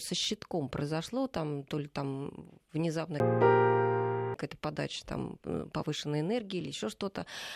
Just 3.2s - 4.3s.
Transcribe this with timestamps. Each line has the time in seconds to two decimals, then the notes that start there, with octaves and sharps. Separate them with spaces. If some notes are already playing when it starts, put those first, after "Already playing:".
Already playing: A#2 F3 G4 G#4 C5
3.41 G4 A#4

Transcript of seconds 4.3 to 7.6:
какая-то подача там, э, повышенной энергии или еще что-то.